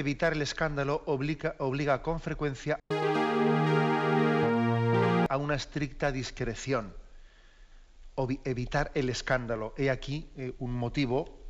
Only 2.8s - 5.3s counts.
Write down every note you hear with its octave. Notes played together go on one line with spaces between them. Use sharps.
D#3 G#4
G4
A#3 G#4
A#3
D#3 A#4
D#3
A#3
A#2
A#2
F3 G4
G#4
A#4